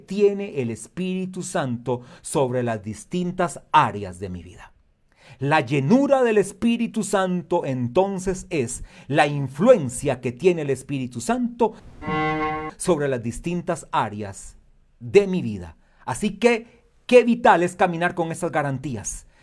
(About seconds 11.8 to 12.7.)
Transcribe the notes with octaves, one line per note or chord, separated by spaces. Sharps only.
D#3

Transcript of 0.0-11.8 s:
tiene el Espíritu Santo sobre las distintas áreas de mi vida. La llenura del Espíritu Santo entonces es la influencia que tiene el Espíritu Santo